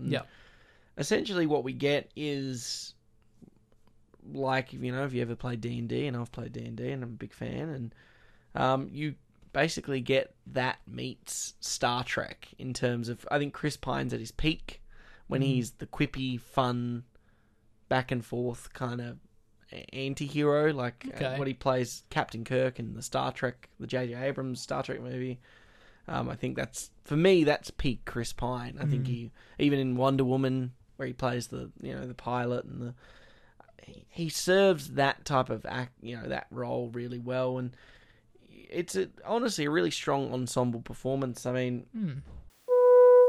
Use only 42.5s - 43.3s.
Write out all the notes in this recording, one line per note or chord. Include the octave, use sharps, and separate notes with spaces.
B4